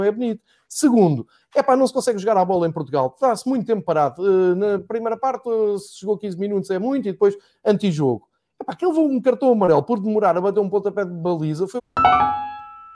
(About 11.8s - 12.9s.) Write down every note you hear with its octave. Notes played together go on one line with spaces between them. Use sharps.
E6
F#5
D6
G#5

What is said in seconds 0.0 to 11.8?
é bonito. Segundo, é pá, não se consegue jogar a bola em Portugal, está-se muito tempo parado. Uh, na primeira parte, se chegou 15 minutos é muito, e depois antijogo. Epá, que levou um cartão amarelo por demorar a bater um pontapé de baliza foi